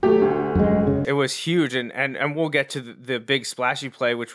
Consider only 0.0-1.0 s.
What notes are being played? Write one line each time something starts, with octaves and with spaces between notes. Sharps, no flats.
F#3 A3 G4
D2
F#2 G#3
C#3